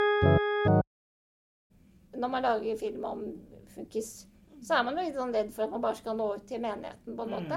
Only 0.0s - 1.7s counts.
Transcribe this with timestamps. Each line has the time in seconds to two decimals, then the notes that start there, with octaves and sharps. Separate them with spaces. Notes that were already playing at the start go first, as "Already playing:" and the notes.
Already playing: G#4
0.22 F#2 C#3 E3
0.65 G#2 D#3 F#3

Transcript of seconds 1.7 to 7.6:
når man lager film om funkis, så er man jo litt sånn redd for at man bare skal nå ut til menigheten, på en måte.